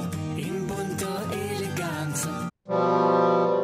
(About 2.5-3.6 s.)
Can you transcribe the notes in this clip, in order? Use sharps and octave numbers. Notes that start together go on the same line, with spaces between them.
B2 F3 G3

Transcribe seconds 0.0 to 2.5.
in bunter Eleganz,